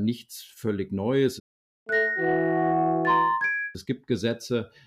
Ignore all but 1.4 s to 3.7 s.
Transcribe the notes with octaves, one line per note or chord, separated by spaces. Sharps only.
A3 F#6 A#6
E3 F#4
A#5 C6 A6
G#6 D7